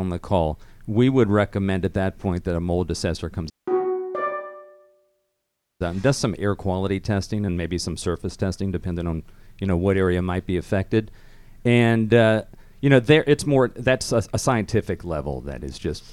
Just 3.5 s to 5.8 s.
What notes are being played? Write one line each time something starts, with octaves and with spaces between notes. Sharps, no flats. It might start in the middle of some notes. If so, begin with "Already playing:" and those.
F#4
D5